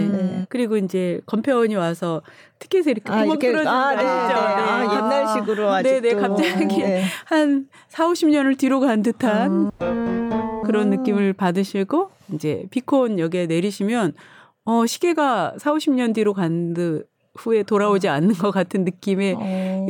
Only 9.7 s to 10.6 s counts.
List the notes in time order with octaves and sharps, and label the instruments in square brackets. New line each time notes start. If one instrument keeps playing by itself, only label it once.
[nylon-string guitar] F3 [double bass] A#3
[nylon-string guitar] F#3
A3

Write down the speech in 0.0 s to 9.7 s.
네. 그리고 이제 검표원이 와서 티켓을 이렇게 아, 이렇게 뚫어주는 아, 네, 네. 아, 옛날식으로 아직도. 네, 네. 갑자기 네. 한 4, 50년을 뒤로 간 듯한 아.